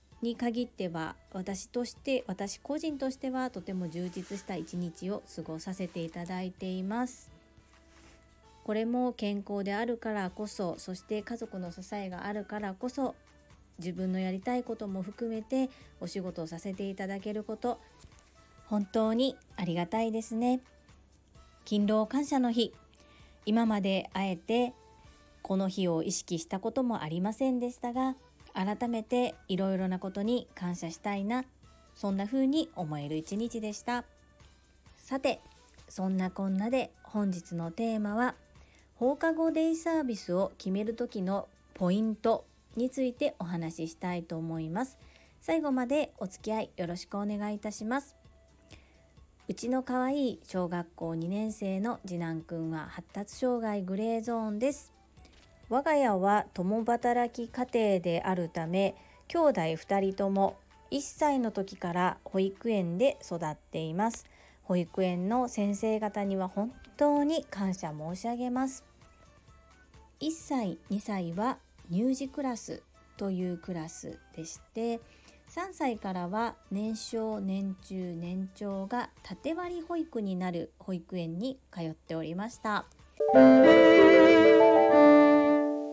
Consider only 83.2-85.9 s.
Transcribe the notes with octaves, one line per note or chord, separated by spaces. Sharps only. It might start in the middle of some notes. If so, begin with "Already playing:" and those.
Already playing: A4 D5
G5
C4 C5 E5
C5
E4 A4 D5
C5
A4
G4
C5
A4
A4 D5
E5 A5
D5 G5
D4